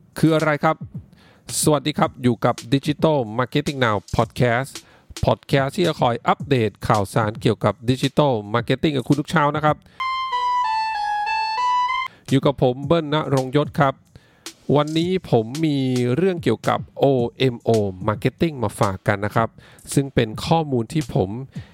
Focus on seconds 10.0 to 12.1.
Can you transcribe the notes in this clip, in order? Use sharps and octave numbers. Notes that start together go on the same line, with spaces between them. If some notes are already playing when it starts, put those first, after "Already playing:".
Already playing: C6
B5
A5
G#5
A5
B5
C6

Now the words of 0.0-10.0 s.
คืออะไรครับ สวัสดีครับอยู่กับ Digital Marketing Now Podcast Podcast ที่จะคอยอัปเดตข่าวสารเกี่ยวกับ Digital Marketing กับคุณทุกเช้านะครับ